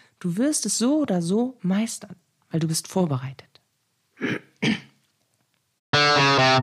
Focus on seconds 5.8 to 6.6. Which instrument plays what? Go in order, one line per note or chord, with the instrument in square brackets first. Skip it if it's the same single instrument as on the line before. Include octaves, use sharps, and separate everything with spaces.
[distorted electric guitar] D3
C#3
C3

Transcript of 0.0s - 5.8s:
du wirst es so oder so meistern, weil du bist vorbereitet.